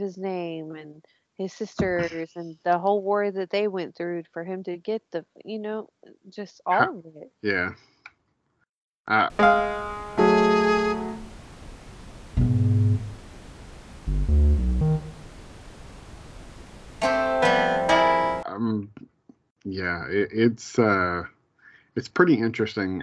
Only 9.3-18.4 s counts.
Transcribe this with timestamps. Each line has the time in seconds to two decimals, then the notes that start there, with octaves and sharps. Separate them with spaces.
9.39 G#3 F5
10.17 F#3 A3 G#4
12.37 G#2 B2
14.07 G1
14.28 D2
14.58 B1
14.81 D#3
17.02 A3 C4 G4
17.42 F3 G3 B3
17.89 E4 G#4 A#4 D5